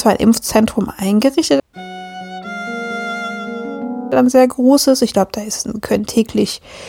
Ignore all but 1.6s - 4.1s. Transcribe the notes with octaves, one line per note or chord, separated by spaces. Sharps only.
F#3 F#5
F#3
G#3 F5
A#3
G#3
G#3
A#3
C#4
B3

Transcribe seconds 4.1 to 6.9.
ein sehr großes. Ich glaube, da ist, können täglich